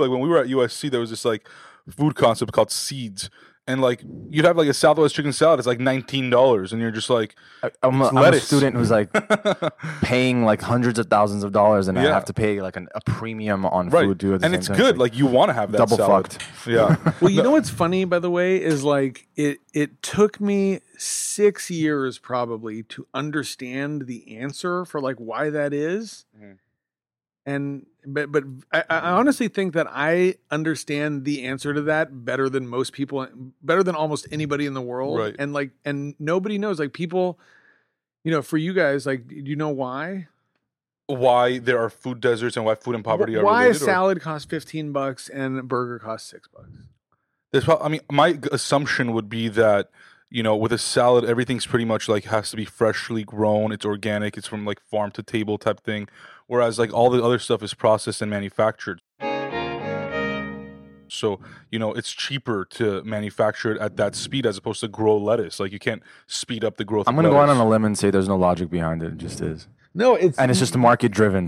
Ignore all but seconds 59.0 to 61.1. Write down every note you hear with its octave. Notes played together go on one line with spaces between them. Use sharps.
C#3 A#3 D#4 G#4 C#5
D#2 C#3 F3 A#3 F4 A#4
G#2 D#3 A#3 C#4 G#4 C#5
D#2 C#3 G#3 A#4 D#5